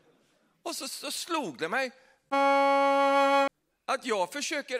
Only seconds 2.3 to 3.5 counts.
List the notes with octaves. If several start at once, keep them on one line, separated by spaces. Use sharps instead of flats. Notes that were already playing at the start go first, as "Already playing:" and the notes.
C#4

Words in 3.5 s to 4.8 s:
att jag försöker